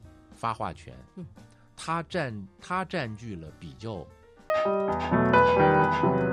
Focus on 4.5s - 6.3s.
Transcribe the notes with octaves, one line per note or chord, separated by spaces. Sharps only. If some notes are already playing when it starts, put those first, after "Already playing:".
Already playing: D#5
G3
E2
B2 F#3 A3
E2 B4
D#3 G3
E2
C3 F#3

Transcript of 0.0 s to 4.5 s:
发话权，嗯，他占他占据了比较